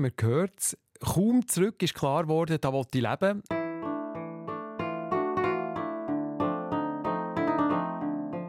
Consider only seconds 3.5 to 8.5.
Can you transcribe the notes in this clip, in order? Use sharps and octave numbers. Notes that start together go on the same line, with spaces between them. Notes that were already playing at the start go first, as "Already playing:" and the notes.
E3 E4
A3 D4
E3
A3 D4
E3 F4
A3 D4 F#4
F#4
E3 F4
A3 D4 E4
D3
F3 A3 C4 D4
D3 D#4
F3 A3 C4 D#4
D3 E4
D#4
D4
F3 A3 C4 D#4
D3
F3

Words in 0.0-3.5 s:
Man hört es. Kaum zurück ist klar geworden, da wollte ich leben.